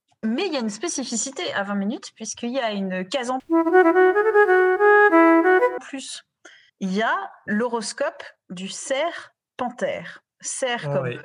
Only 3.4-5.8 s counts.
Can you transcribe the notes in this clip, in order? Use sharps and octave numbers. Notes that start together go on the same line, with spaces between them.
E4
E4
F#4
E4
F#4
G#4
A4
G#4
F#4
G#4
E4
F#4
B4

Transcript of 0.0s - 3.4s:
Mais il y a une spécificité à 20 minutes, puisqu'il y a une case en